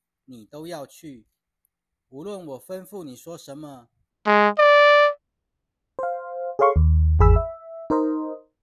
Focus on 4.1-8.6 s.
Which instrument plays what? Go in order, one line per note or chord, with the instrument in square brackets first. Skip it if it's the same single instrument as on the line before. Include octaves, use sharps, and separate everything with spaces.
[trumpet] G#3
D5
[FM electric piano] C5 F5
G#4 A4 C#5 F5 C6 C#6
D#2
G#1 E2 G#4 B5 E6
E5
D#4 A#4 C5 D#5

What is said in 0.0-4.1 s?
你都要去；无论我吩咐你说什么，